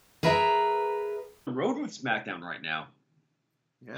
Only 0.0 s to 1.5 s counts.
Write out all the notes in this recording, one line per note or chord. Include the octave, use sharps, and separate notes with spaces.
G#4 A#4 B4 E5 A#5